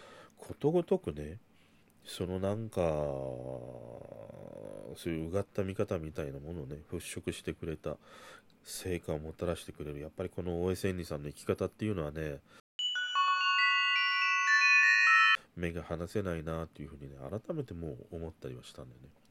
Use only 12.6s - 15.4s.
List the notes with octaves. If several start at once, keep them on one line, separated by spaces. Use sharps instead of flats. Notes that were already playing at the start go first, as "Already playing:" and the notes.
F#7
F#6
C#6
C#6
F7
B6
D7
E7
A6
D#7
A#6
E6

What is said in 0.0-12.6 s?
ことごとくね、そのなんか、そういううがった見方みたいなものをね、払拭してくれた成果をもたらしてくれる。やっぱりこの大江千里さんの生き方っていうのはね、